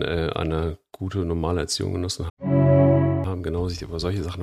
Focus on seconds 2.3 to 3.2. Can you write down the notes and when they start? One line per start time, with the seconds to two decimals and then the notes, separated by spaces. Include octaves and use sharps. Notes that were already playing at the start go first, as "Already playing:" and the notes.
2.40 F#2 C#3 F#3 C#4 E4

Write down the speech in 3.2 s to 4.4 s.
haben, genau sich über solche Sachen